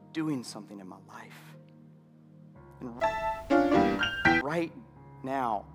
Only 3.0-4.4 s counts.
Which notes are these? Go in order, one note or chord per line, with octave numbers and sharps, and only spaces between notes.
E5 A5
C#4 D4 F4
E2 G3 A#3 D4 D5
F6 G6 F7
E2 G5 G6 B6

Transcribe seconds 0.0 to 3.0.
doing something in my life. And